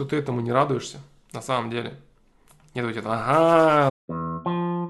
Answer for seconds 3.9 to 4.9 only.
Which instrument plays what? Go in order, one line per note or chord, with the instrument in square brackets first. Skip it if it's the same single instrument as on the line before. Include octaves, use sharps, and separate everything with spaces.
[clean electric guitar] E2
F3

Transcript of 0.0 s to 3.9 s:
ты этому не радуешься, на самом деле. Нет, у тебя, ага,